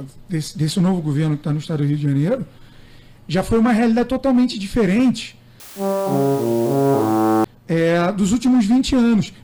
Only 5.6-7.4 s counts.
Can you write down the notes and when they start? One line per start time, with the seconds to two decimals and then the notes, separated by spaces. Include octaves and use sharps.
5.79 G3
6.08 C#3
6.37 A#2
6.66 C#3
6.95 A2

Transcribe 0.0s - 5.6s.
desse, desse novo governo que está no estado do Rio de Janeiro, já foi uma realidade totalmente diferente